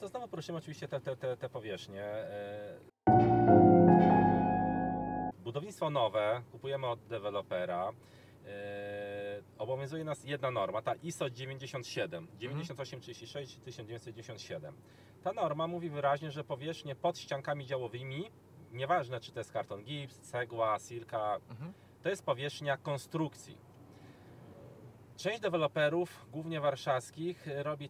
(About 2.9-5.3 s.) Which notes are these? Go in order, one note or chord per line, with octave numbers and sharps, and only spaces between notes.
A#1 F#5
G#2 F3 C4 F5
G#1 G#5
F#5
G#5